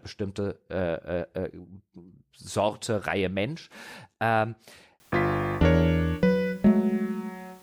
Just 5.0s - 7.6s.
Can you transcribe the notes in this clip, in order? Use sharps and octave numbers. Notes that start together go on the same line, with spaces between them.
G1 F4 B6
E2 D4 A#4 C#5
F#3 B4
F#3 G#3 A3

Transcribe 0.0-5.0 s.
bestimmte äh, äh, äh Sorte, Reihe Mensch. Ähm,